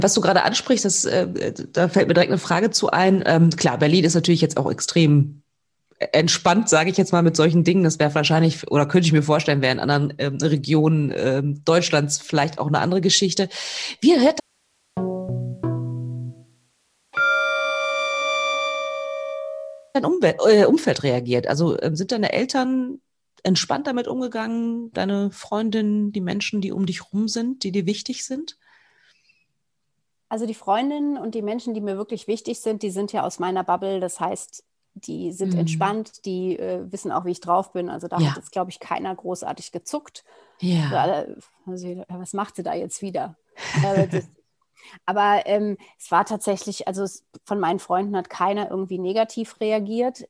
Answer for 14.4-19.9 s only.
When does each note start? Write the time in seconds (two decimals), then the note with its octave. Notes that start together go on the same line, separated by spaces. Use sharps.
14.97 F#3
15.29 B2
15.63 B2 E4
17.17 C#5 D#5 D6 F6